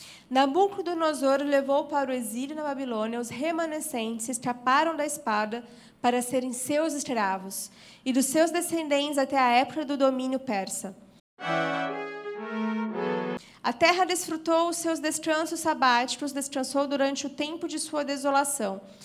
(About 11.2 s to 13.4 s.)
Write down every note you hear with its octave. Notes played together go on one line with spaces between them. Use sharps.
E3 C#4 D5 E5 F#5 G5
G#4
A3 A#4
E3 F#3 B3 G#4 A4